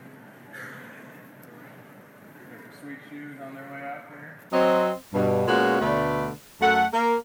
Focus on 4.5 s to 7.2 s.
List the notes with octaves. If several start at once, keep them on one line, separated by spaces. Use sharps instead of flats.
F#3 C4 D#5
G2 B2
A#2 G#3 B3 C#4 F4 F#4
D2 B2 D3 A3 B4 D5
F#2 A3 A4 F#5
A#3 A#4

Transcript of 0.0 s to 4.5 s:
Sweet shoes on their way up here.